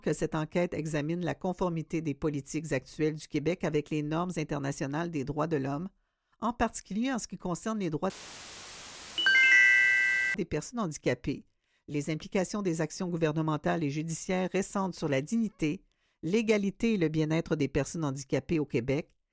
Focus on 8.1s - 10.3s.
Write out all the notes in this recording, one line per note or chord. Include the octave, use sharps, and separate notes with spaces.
F#7
G6
C7
E7
B6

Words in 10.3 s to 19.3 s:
des personnes handicapées, les implications des actions gouvernementales et judiciaires récentes sur la dignité, l'égalité et le bien-être des personnes handicapées au Québec,